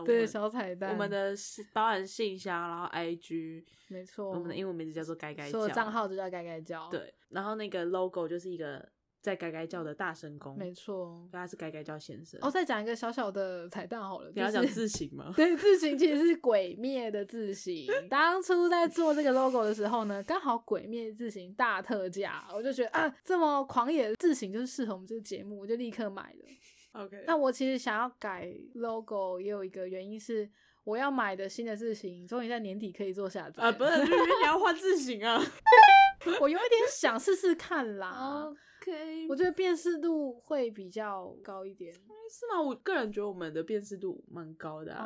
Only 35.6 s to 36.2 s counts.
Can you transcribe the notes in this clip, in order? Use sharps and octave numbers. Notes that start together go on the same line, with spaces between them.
A5
B4
A5
G#5
G5